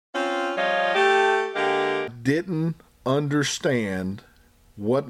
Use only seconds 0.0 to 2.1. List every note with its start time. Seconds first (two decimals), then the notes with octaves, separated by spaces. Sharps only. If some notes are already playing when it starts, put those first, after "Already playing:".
0.15 C4 C#4 F4
0.56 F3 G3 F4 C#5 D#5
0.95 A3 G4
1.55 D3 G#3 A#3 G4